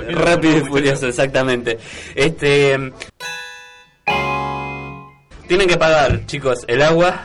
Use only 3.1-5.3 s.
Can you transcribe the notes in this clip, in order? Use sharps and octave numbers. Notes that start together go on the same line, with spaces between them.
B4 G#5 A5
C#2 F#3 A#3 G#5 B5 C6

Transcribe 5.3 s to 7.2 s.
Tienen que pagar, chicos, el agua.